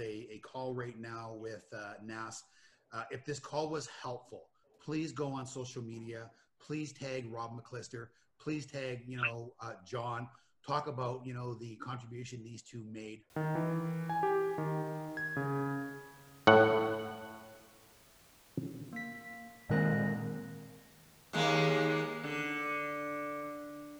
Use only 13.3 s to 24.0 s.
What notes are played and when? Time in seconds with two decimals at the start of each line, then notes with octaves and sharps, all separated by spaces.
13.36 D#3
13.55 E3
14.09 G#5
14.23 G4
14.58 D#3
15.17 G#6
15.36 C#3
16.47 A2 F#5
18.93 A#3 B6
19.69 A#2 D#3 G#3 A#3 C4 A#4 F#6 A#6
21.33 D#2 G#3 A#3
22.24 D3